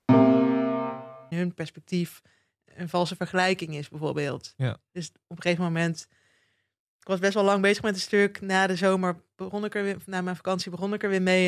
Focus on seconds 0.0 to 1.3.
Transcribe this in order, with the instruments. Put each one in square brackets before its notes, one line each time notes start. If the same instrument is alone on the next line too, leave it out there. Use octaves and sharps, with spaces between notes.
[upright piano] C3 A#3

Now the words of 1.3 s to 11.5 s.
hun perspectief een valse vergelijking is, bijvoorbeeld. Ja. Dus op een gegeven moment, ik was best wel lang bezig met een stuk. Na de zomer begon ik er weer, na mijn vakantie begon ik er weer mee.